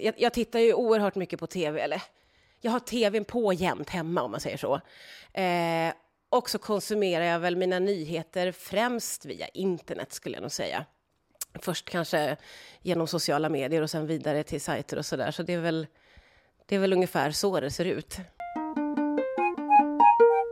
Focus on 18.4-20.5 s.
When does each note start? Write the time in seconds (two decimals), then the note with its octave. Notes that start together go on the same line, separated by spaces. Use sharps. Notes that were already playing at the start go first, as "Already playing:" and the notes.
Already playing: F5
18.56 D#4
18.76 D4
18.97 D4
19.17 C5
19.37 F4 G#5
19.57 D4
19.69 G#5
19.79 D4
20.00 G#5 A#5
20.20 A#4
20.30 G5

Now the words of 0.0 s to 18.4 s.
Jag, jag, tittar ju oerhört mycket på tv, eller jag har tvn på jämt hemma om man säger så. Eh, och så konsumerar jag väl mina nyheter främst via internet skulle jag nog säga. Först kanske genom sociala medier och sen vidare till sajter och sådär. Så det är väl det är väl ungefär så det ser ut.